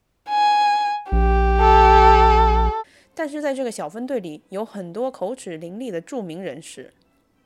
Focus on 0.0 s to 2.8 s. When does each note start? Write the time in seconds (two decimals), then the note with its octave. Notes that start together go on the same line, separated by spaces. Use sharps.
0.30 G#5
1.12 A#1 G4
1.61 A4